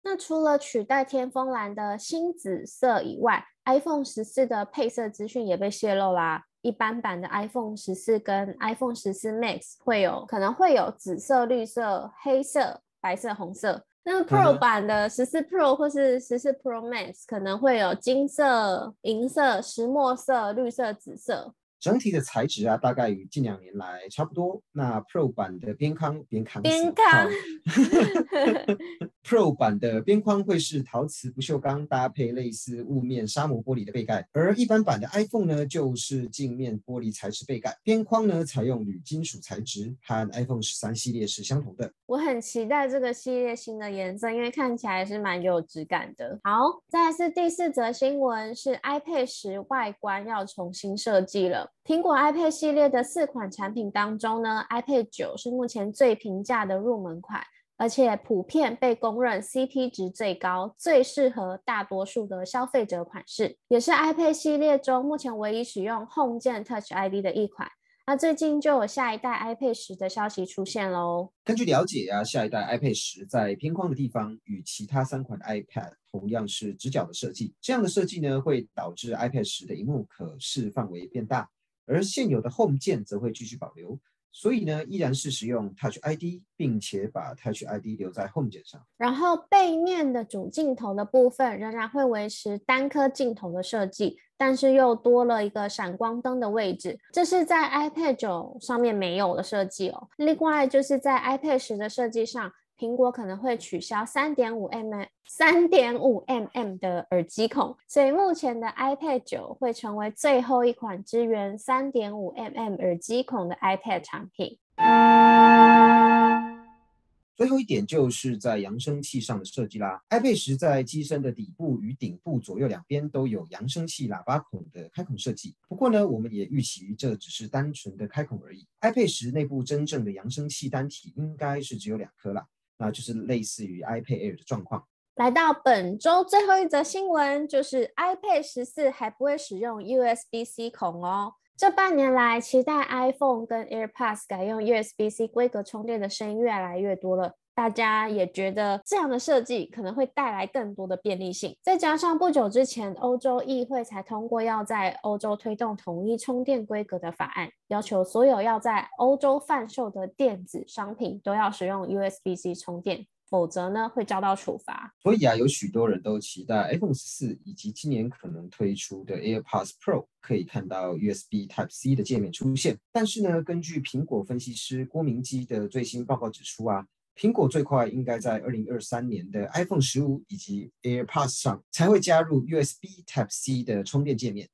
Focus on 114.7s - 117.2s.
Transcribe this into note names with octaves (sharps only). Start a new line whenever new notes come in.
A#3 A5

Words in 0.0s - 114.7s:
那除了取代天风蓝的新紫色以外，iPhone 十四的配色资讯也被泄露啦。一般版的 iPhone 十四跟 iPhone 十四 Max 会有可能会有紫色、绿色、黑色。白色、红色，那个 Pro 版的十四 Pro 或是十四 Pro Max 可能会有金色、银色、石墨色、绿色、紫色。整体的材质啊，大概与近两年来差不多。那 Pro 版的边框边看边框 Pro 版的边框会是陶瓷不锈钢，搭配类似雾面砂膜玻璃的背盖，而一般版的 iPhone 呢，就是镜面玻璃材质背盖，边框呢采用铝金属材质，和 iPhone 十三系列是相同的。我很期待这个系列新的颜色，因为看起来是蛮有质感的。好，再来是第四则新闻，是 iPad 十外观要重新设计了。苹果 iPad 系列的四款产品当中呢，iPad 九是目前最平价的入门款。而且普遍被公认 CP 值最高、最适合大多数的消费者款式，也是 iPad 系列中目前唯一使用 Home 键 Touch ID 的一款。那最近就有下一代 iPad 十的消息出现喽。根据了解啊，下一代 iPad 十在偏框的地方与其他三款 iPad 同样是直角的设计，这样的设计呢会导致 iPad 十的荧幕可视范围变大，而现有的 Home 键则会继续保留。所以呢，依然是使用 Touch ID，并且把 Touch ID 留在 Home 键上。然后背面的主镜头的部分仍然会维持单颗镜头的设计，但是又多了一个闪光灯的位置，这是在 iPad 九上面没有的设计哦。另外就是在 iPad 十的设计上。苹果可能会取消三点五 mm 三点五 mm 的耳机孔，所以目前的 iPad 九会成为最后一款支援三点五 mm 耳机孔的 iPad 产品。